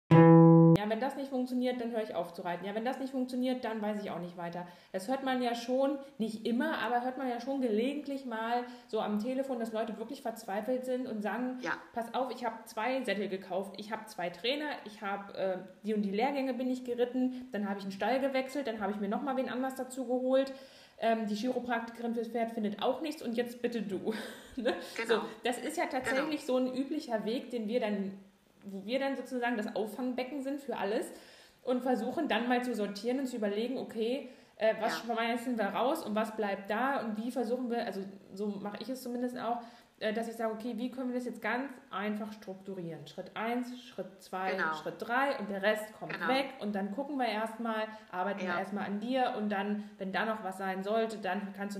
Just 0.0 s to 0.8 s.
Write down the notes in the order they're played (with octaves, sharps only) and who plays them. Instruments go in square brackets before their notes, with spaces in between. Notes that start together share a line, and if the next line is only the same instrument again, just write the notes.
[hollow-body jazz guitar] E3